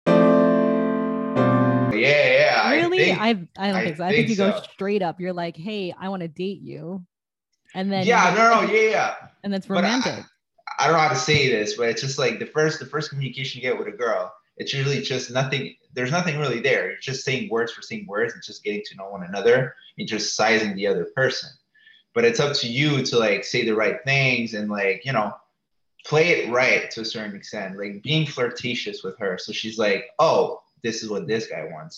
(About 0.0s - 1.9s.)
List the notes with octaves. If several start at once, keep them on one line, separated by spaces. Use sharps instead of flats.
F3 A3 C4 E4 C5 D5
B2 G3 C4 F4 C5 D5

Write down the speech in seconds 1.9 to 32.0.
Yeah, yeah. Really? I, think, I, I don't I think so. I think think you go so. straight up. You're like, hey, I want to date you, and then yeah, no, no, yeah, yeah. and that's romantic. I don't know how to say this, but it's just like the first the first communication you get with a girl, it's usually just nothing. There's nothing really there. You're just saying words for saying words and just getting to know one another and just sizing the other person. But it's up to you to like say the right things and like you know play it right to a certain extent, like being flirtatious with her. So she's like, oh, this is what this guy wants.